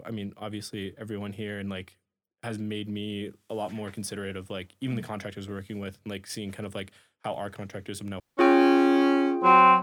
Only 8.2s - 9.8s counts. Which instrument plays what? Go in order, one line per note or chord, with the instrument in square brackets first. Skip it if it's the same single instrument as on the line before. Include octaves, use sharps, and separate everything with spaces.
[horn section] C#4 [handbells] F4 G#4 G5
[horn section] F#3 [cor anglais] C4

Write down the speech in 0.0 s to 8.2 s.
I mean, obviously everyone here and like has made me a lot more considerate of like even the mm-hmm. contractors we're working with, and, like seeing kind of like how our contractors have now